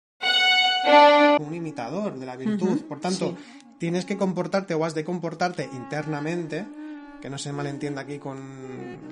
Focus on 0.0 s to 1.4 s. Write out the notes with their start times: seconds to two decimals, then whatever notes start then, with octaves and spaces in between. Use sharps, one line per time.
0.23 F#5
0.85 D4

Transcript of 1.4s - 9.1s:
un imitador de la virtud. Por tanto, tienes que comportarte o has de comportarte internamente, que no se malentienda aquí con